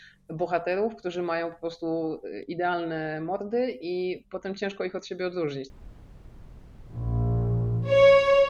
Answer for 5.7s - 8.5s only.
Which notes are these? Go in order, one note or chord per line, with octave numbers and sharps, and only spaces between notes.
A#1
C#5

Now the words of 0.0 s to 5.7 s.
bohaterów, którzy mają po prostu idealne mordy i potem ciężko ich od siebie odróżnić.